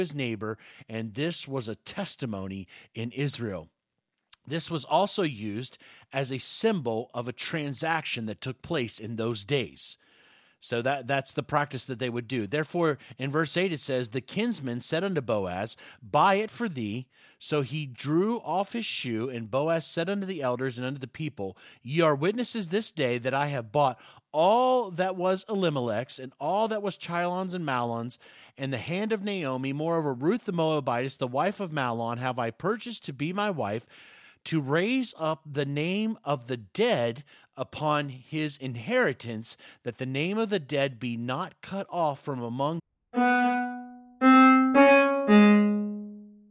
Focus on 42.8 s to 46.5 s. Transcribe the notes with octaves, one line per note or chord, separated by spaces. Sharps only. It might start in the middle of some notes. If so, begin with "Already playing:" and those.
B3
C4
C#4
G#3